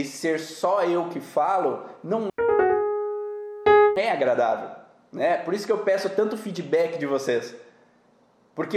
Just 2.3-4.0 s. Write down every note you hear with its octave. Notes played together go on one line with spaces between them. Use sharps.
A#4
G#4
F#4
G#4
G#4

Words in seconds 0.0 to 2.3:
ser só eu que falo não